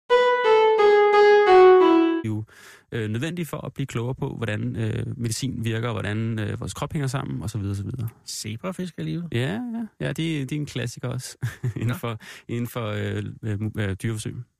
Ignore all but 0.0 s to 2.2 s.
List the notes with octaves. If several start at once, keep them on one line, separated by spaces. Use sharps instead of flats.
B4
A4
G#4
G#4
F#4
E4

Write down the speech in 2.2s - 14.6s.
jo øh, nødvendige for at blive klogere på, hvordan øh, medicin virker, hvordan øh, vores krop hænger sammen, osv. osv. Zebrafisk alligevel. Ja, ja, ja de, de er en klassiker også inden Nå. for, inden for øh, øh, øh, dyreforsøg.